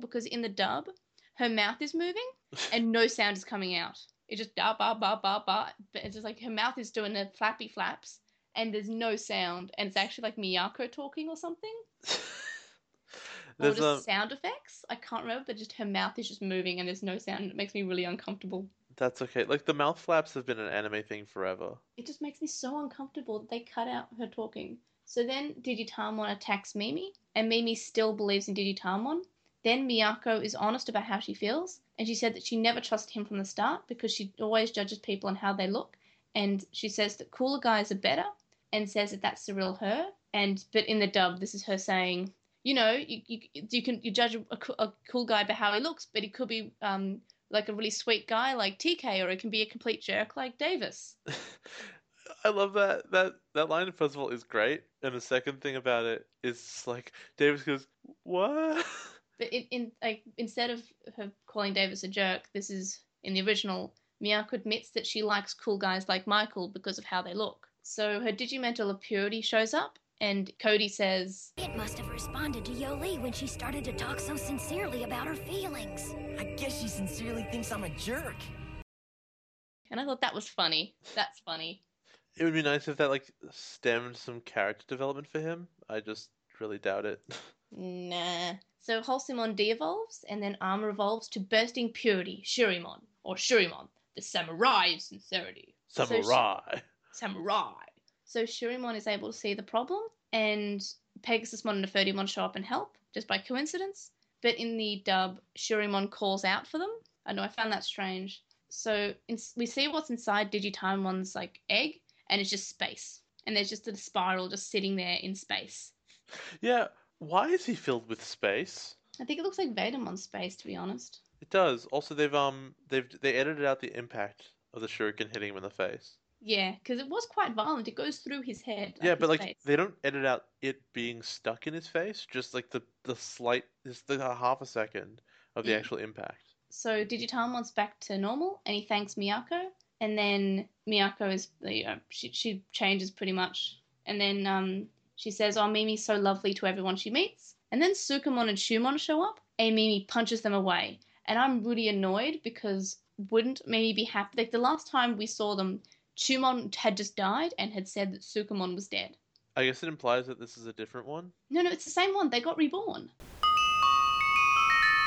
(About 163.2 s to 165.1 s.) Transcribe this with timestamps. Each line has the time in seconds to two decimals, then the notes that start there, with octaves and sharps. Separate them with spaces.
163.43 D#6
163.57 E7
163.83 C#6
164.21 C#7
164.36 D#7
164.56 E6
164.70 A#6
164.83 A6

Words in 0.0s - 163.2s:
because in the dub, her mouth is moving and no sound is coming out. It just ba ba ba ba ba. But it's just like her mouth is doing the flappy flaps, and there's no sound, and it's actually like Miyako talking or something, or There's just um, sound effects. I can't remember, but just her mouth is just moving and there's no sound. It makes me really uncomfortable. that's okay. Like the mouth flaps have been an anime thing forever. It just makes me so uncomfortable that they cut out her talking. So then Digitamon attacks Mimi, and Mimi still believes in Digitamon. Then Miyako is honest about how she feels, and she said that she never trusted him from the start because she always judges people on how they look, and she says that cooler guys are better, and says that that's the real her. And but in the dub, this is her saying, you know, you you, you can you judge a, a cool guy by how he looks, but he could be um like a really sweet guy like TK, or he can be a complete jerk like Davis. I love that that that line first of all is great, and the second thing about it is like Davis goes, "What?" But in, in like instead of her calling Davis a jerk, this is in the original. Miyako admits that she likes cool guys like Michael because of how they look. So her digimental of purity shows up, and Cody says, It must have responded to Yolei when she started to talk so sincerely about her feelings. I guess she sincerely thinks I'm a jerk. and I thought that was funny. That's funny. It would be nice if that like stemmed some character development for him. I just really doubt it. Nah. So Halsemon de-evolves, and then Armor evolves to Bursting Purity, Shurimon, or Shurimon, the samurai of sincerity. So she- Samurai. samurai. So Shurimon is able to see the problem, and Pegasusmon and Nefertimon show up and help, just by coincidence. But in the dub, Shurimon calls out for them. I know, I found that strange. So in, we see what's inside Digitimon's like egg, and it's just space. And there's just a spiral just sitting there in space. Yeah, why is he filled with space? I think it looks like Vademon's space, to be honest. It does. Also, they've um they've they edited out the impact of the shuriken hitting him in the face. Yeah, because it was quite violent. It goes through his head. Yeah, but his like face. they don't edit out it being stuck in his face. Just like the the slight, just the half a second of the Yeah. actual impact. So Digitimon's back to normal, and he thanks Miyako. And then Miyako is, you know, she she changes pretty much. And then um, she says, "Oh, Mimi's so lovely to everyone she meets." And then Sukamon and Chuumon show up, and Mimi punches them away. And I'm really annoyed because wouldn't Mimi be happy? Like the last time we saw them, Chuumon had just died and had said that Sukamon was dead. I guess it implies that this is a different one. No, no, it's the same one. They got reborn.